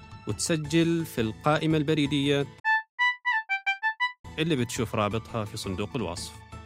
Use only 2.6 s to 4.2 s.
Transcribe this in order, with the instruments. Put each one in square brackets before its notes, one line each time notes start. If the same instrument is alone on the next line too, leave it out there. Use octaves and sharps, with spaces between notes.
[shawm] A5
B5
B5
A5
G5
G5
A5
B5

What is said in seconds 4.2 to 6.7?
اللي بتشوف رابطها في صندوق الوصف.